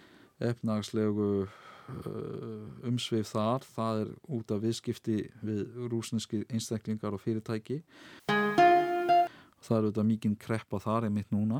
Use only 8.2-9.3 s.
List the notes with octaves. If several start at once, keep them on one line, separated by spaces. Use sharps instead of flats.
G#3
F4
F5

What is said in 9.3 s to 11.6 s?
Það er auðvitað mikinn kreppa þar einmitt núna.